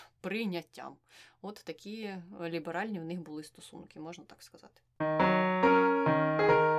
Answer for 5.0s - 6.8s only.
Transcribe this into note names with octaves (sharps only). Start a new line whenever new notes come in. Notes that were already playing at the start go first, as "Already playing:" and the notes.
Already playing: D#3
F#3
C#4 A#4
D#3
G#4
D#3 A#4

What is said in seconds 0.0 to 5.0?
прийняттям. От такі ліберальні в них були стосунки, можна так сказати.